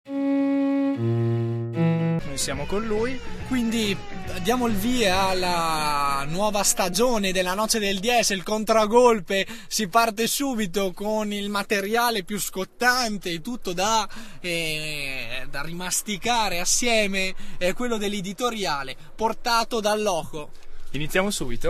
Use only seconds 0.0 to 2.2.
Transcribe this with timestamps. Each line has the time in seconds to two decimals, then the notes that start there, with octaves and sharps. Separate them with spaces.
0.11 C#4
0.99 A#2
1.75 E3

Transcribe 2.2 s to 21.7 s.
Noi siamo con lui. Quindi diamo il via alla nuova stagione della Noce del DS, il contragolpe, si parte subito con il materiale più scottante tutto da, eh, da rimasticare assieme, è quello dell'editoriale, portato dal loco. Iniziamo subito?